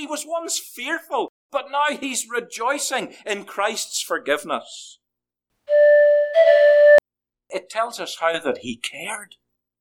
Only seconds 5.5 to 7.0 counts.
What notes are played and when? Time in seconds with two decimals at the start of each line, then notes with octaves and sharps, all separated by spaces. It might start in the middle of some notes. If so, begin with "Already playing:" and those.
5.68 D5
6.34 E5
6.45 D5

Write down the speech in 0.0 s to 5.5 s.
He was once fearful, but now he's rejoicing in Christ's forgiveness.